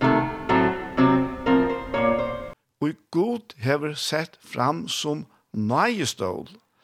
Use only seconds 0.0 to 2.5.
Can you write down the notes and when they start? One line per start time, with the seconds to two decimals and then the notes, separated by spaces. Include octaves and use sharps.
0.01 C3 D#3 A3
0.49 A2 F#3 A3 C4
0.97 C3 F#3 C4
1.46 A2 F3 C4 A#4
1.69 C5
1.94 A#2 F3 A#3 C#5
2.18 C5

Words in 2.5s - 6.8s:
og god hever sett fram som nøyestål.